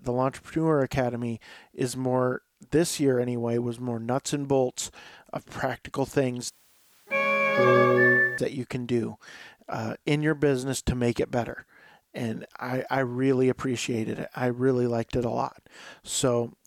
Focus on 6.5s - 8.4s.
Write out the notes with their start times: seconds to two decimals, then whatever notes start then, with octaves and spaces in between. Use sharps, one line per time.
7.12 G#3 C#5 D7
7.58 B2 D6
7.97 A6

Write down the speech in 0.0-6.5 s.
the Entrepreneur Academy, is more this year anyway was more nuts and bolts of practical things